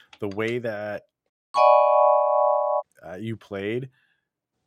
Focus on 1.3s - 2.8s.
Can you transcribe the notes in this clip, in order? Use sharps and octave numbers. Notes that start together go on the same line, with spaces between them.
D5 D#5 F#5 G#5 B5 C#6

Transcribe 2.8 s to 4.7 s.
uh, you played